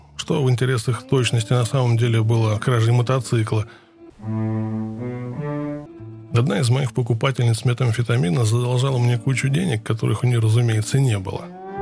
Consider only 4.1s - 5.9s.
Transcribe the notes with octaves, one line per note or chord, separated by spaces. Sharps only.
A2
B2
D3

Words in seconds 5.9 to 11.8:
Одна из моих покупательниц метамфетамина задолжала мне кучу денег, которых у нее, разумеется, не было.